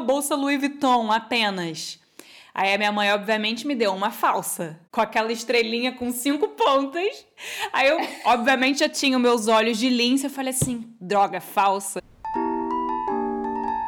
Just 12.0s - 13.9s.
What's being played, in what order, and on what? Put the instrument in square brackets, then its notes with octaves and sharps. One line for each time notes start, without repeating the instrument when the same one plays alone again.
[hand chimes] A5
B3 E4 G4 A#5
B5
A5
A#3 D4 G4 G#5
A5
A#5
G#5
A5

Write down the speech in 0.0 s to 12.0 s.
bolsa Louis Vuitton apenas. Aí a minha mãe, obviamente, me deu uma falsa, com aquela estrelinha com cinco pontas. Aí eu, obviamente, já tinha meus olhos de lince. Eu falei assim: droga, falsa.